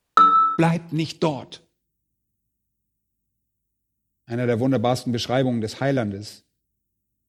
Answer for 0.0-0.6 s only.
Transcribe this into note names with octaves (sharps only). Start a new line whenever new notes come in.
E6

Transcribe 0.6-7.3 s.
bleibt nicht dort. Einer der wunderbarsten Beschreibungen des Heilandes